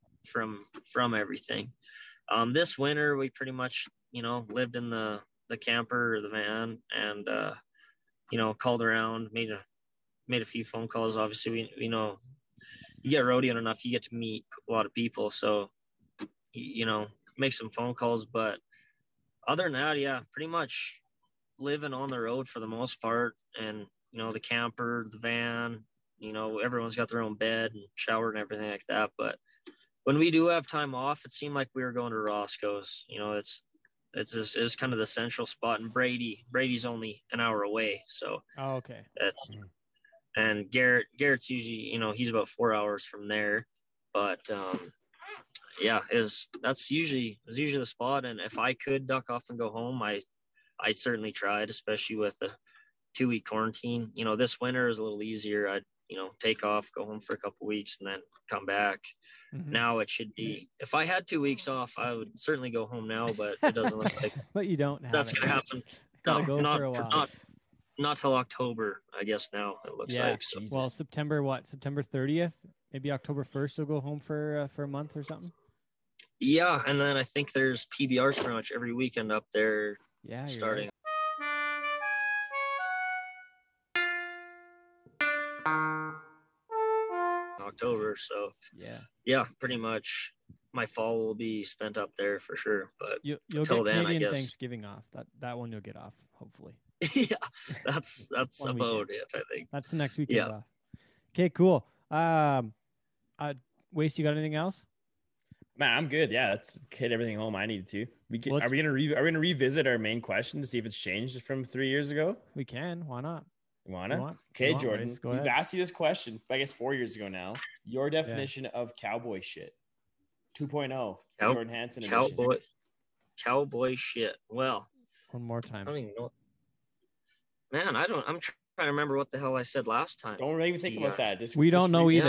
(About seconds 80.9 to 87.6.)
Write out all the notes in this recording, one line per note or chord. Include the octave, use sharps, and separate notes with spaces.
D#5
D4
D5
G#5
C#5
F#5
F4
D4
D#3
A4
F4